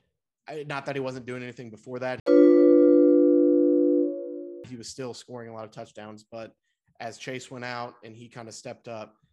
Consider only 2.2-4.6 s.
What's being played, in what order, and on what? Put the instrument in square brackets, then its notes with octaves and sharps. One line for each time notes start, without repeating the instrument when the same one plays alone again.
[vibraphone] D4 F4 B4 C#5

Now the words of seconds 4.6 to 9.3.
He was still scoring a lot of touchdowns, but as Chase went out and he kind of stepped up,